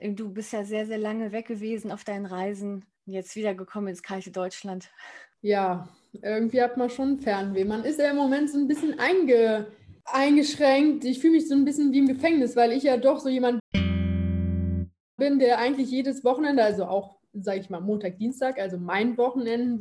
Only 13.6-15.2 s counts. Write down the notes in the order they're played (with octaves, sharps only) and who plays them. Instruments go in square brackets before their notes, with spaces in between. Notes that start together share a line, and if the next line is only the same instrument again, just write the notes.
[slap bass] F2 G3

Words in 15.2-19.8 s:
bin, der eigentlich jedes Wochenende, also auch, sage ich mal, Montag, Dienstag, also mein Wochenende